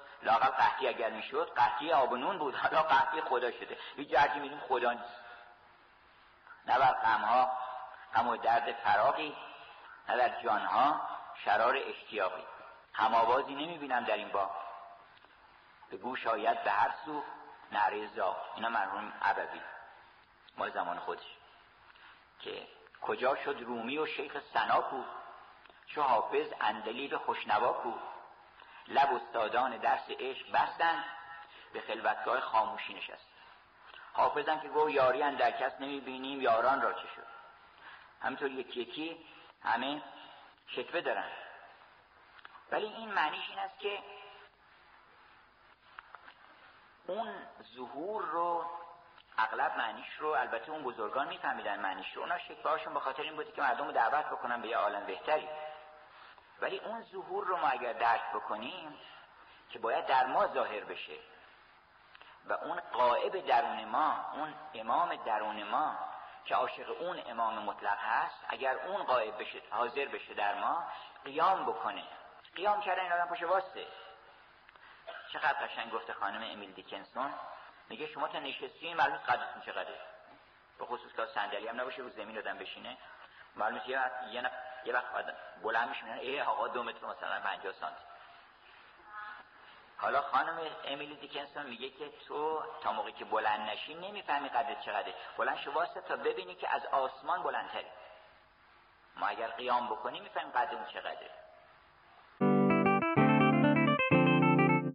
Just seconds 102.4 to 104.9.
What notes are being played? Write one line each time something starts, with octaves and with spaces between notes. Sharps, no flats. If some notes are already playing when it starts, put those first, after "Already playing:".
Already playing: D3 G3 B3
E4
G4
E4
D3 A3 C4 G4
A4
G4
F4
D4
E4
D5
C5
D3 F3 C4 C5
C5
A4
G4
A4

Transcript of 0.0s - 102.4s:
لاغل قحطی اگر می‌شد قحطی آبونون بود حالا قحطی خدا شده. یه جرجی میدیم خدا نیست. نه بر غمها غم و درد فراقی نه در جانها شرار اشتیاقی. هماوازی نمی‌بینم در این با به گوش آید به هر سو نعره زاق اینا مرحوم عبوی مال زمان خودش. که کجا شد رومی و شیخ سنا کو چو حافظ اندلیب خوشنوا کو لب استادان درس عشق بستن به خلوتگاه خاموشی نشست. حافظم که گو یاری در کس نمی‌بینیم یاران را چه شد؟ همینطور یکی یکی همه شکوه دارن. ولی این معنیش این است که اون ظهور رو اغلب معنیش رو البته اون بزرگان میفهمیدن معنیش رو. اونا شکوهاشون به خاطر این بودی که مردم رو دعوت بکنن به یه عالم بهتری. ولی اون ظهور رو ما اگر درک بکنیم که باید در ما ظاهر بشه و اون قائب درون ما اون امام درون ما که عاشق اون امام مطلق هست اگر اون قائب بشه حاضر بشه در ما قیام بکنه. قیام کردن این آدم پاشه واسه. چقدر قشنگ گفته خانم امیل دیکنسون. میگه شما تا نشستی معلوم قدرتون چقدره به خصوص که صندلی هم نباشه رو زمین آدم بشینه. معلوم یه یه, یه وقت بلند میشه ای آقا دو متر مثلا 50 سانتی. حالا خانم امیلی دیکنسون میگه که تو تا موقعی که بلند نشی نمی‌فهمی قدر چقدره. بلند شو واسه تا ببینی که از آسمان بلندتری. ما اگر قیام بکنیم می‌فهمیم قدر اون چقدره.